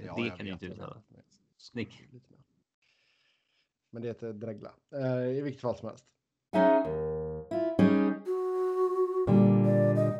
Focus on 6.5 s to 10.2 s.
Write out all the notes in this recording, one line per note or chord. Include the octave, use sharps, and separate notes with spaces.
C#4 D#4 G#4 E5 F#5 G#5
D#2
E4 F4
G3 C#4 D#4 G4 G#4
F#4
A#2 D3 G3
D5
D#5